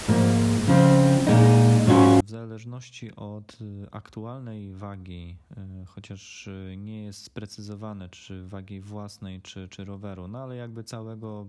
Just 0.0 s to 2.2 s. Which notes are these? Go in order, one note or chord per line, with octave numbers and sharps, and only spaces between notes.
G#2 F3 A#3
C#3 F3 C4
A#2 G#3 D#4
G#2 F#3 C#4 F4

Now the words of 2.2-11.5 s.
w zależności od aktualnej wagi, e, chociaż nie jest sprecyzowane, czy wagi własnej, czy, czy roweru, no ale jakby całego,